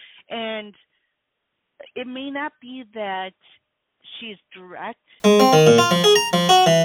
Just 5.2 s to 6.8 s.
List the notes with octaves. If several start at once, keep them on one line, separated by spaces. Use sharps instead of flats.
G#3
C4
D#3
A#2
F4
F3
G#4
A#5
F3
F#4
E3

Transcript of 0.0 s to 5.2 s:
and it may not be that she's direct